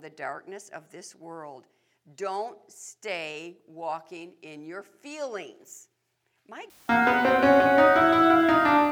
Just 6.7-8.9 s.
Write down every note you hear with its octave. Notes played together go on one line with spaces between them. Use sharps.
A#3 F#5
B3
C4 F#5
C#4
C#4
D#4
E4
E4
E4 F5
D#4
D4